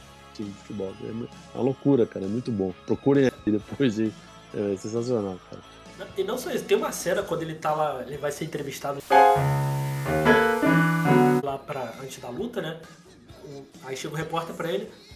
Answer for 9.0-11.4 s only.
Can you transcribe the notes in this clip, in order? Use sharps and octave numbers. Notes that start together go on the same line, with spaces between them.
G#4 C5 F5 F#5 G#5 A5
C#2
D#2
A#3 A4 B4 F#6 G#6
E3 D4
D3 F#3 B3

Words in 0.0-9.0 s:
de futebol. É uma loucura, cara. É muito bom. Procurem aí depois é sensacional, cara. E não só isso, tem uma cena quando ele tá lá, ele vai ser entrevistado